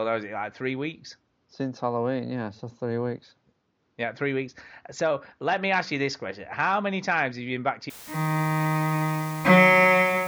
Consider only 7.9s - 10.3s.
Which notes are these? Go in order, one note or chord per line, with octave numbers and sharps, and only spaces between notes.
D#3
F#3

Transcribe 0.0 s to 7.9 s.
though? Is it like three weeks? Since Halloween, yeah, so three weeks. Yeah, three weeks. So let me ask you this question: How many times have you been back to